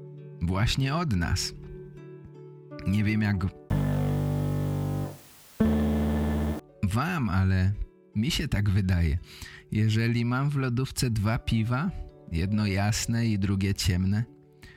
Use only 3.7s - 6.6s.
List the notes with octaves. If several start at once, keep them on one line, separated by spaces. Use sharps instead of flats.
G1
D#2 A3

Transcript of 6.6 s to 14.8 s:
Wam, ale mi się tak wydaje. Jeżeli mam w lodówce dwa piwa, jedno jasne i drugie ciemne,